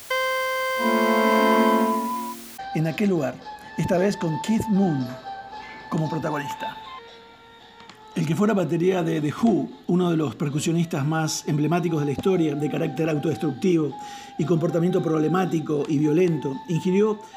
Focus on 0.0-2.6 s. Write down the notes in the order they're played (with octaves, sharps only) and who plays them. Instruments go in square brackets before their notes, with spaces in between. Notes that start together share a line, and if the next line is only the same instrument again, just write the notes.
[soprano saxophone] C5
[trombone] A3 [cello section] A#3 C#4 F4 [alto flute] B5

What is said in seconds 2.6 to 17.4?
en aquel lugar, esta vez con Keith Moon como protagonista. El que fuera batería de The Who, uno de los percusionistas más emblemáticos de la historia, de carácter autodestructivo y comportamiento problemático y violento, ingirió